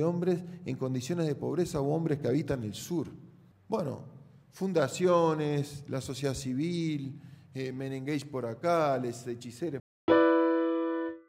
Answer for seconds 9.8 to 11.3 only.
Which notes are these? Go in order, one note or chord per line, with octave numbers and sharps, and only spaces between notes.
E4 B4 D5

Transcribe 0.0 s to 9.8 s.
hombres en condiciones de pobreza o hombres que habitan el sur. Bueno, fundaciones, la sociedad civil, eh, por acá, les hechiceres